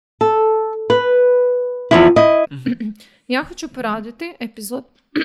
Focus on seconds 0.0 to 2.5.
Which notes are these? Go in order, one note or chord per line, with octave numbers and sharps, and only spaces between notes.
A4
B4
E2 F3 E4
E4 D#5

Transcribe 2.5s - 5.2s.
Mm-hmm. Я хочу порадити епізод